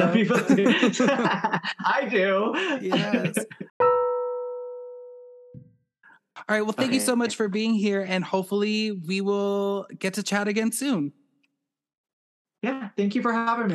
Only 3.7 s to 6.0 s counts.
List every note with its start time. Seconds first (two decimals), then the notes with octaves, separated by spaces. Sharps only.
3.80 B4 A#5 E6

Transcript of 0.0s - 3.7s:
Some people do. I do. Yes.